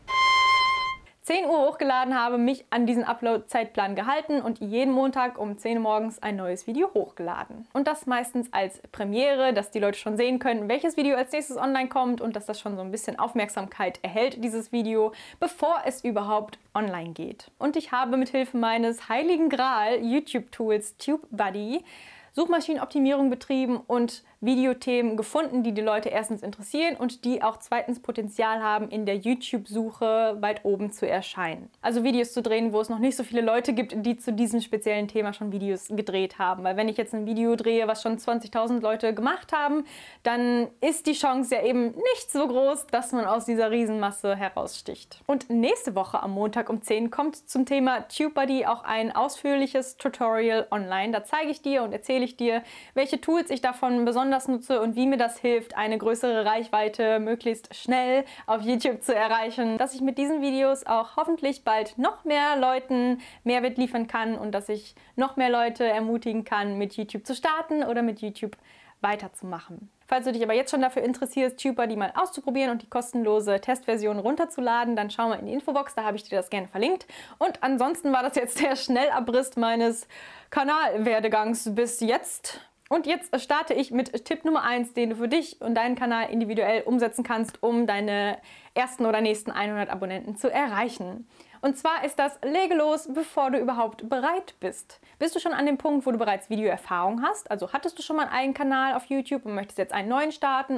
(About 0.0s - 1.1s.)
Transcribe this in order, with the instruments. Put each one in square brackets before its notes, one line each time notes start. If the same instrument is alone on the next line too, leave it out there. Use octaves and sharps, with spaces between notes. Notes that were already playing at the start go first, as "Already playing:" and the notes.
[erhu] C6